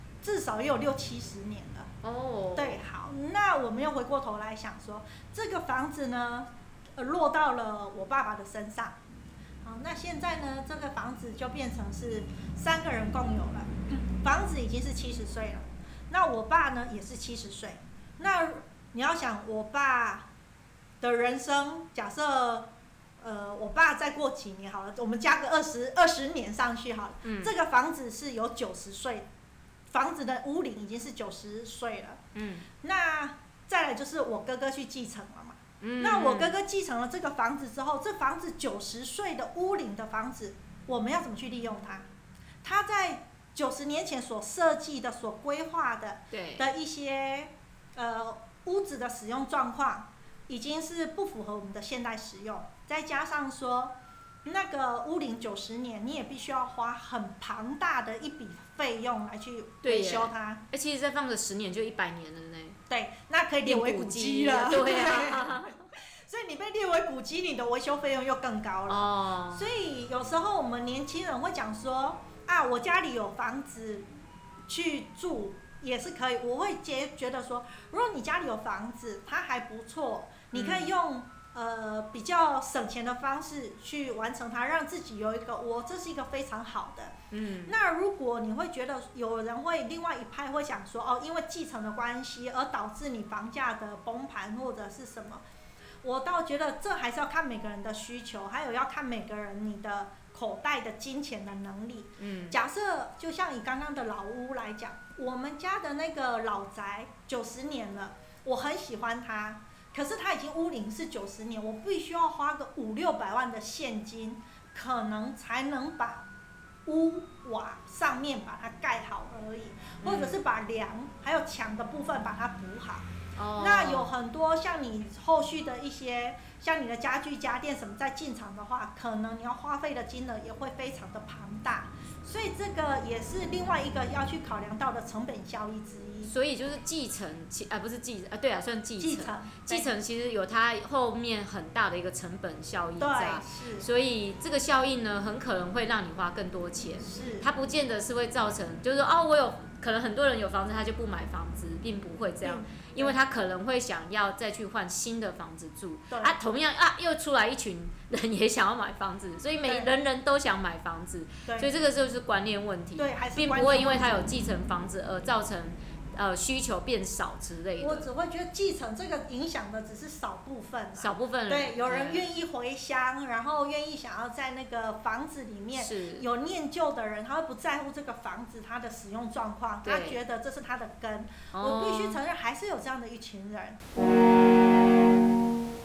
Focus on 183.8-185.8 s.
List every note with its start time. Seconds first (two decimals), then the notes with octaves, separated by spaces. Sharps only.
183.98 D#3 F#3 A#3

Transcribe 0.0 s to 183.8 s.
至少也有六七十年了。哦。对，好，那我们又回过头来想说，这个房子呢，呃，落到了我爸爸的身上。好，那现在呢，这个房子就变成是三个人共有了。房子已经是七十岁了。那我爸呢也是七十岁，那你要想我爸的人生，假设，呃，我爸再过几年好了，我们加个二十二十年上去好了，嗯，这个房子是有九十岁，房子的屋龄已经是九十岁了，嗯，那再来就是我哥哥去继承了嘛，嗯，那我哥哥继承了这个房子之后，这房子九十岁的屋龄的房子，我们要怎么去利用它？他在。九十年前所设计的、所规划的的一些呃屋子的使用状况，已经是不符合我们的现代使用。再加上说，那个屋龄九十年，你也必须要花很庞大的一笔费用来去维修它。哎，其实再放个十年就一百年了呢。对，那可以列为古迹了。对啊。所以你被列为古迹，你的维修费用又更高了。哦。所以有时候我们年轻人会讲说。啊，我家里有房子去住，也是可以。我会觉觉得说，如果你家里有房子，它还不错，你可以用。呃，比较省钱的方式去完成它，让自己有一个我，这是一个非常好的。嗯，那如果你会觉得有人会另外一派会想说，哦，因为继承的关系而导致你房价的崩盘或者是什么，我倒觉得这还是要看每个人的需求，还有要看每个人你的口袋的金钱的能力。嗯，假设就像以刚刚的老屋来讲，我们家的那个老宅九十年了，我很喜欢它。可是它已经屋龄是九十年，我必须要花个五六百万的现金，可能才能把屋瓦上面把它盖好而已，或者是把梁还有墙的部分把它补好。哦。那有很多像你后续的一些，像你的家具家电什么在进场的话，可能你要花费的金额也会非常的庞大。所以这个也是另外一个要去考量到的成本效益之一。所以就是继承，其啊不是继啊，对啊，算继承。继承，其实有它后面很大的一个成本效益在。是。所以这个效应呢，很可能会让你花更多钱。是。它不见得是会造成，就是说哦，我有可能很多人有房子，他就不买房子，并不会这样。嗯因为他可能会想要再去换新的房子住，啊，同样啊，又出来一群人也想要买房子， 所以每人人都想买房子，所以这个就是观念问题，并不会因为他有继承房子而造成。呃，需求变少之类的。我只会觉得继承这个影响的只是少部分。少部分人。对，有人愿意回乡，然后愿意想要在那个房子里面。是。有念旧的人，他会不在乎这个房子它的使用状况，他觉得这是他的根。我必须承认，还是有这样的一群人。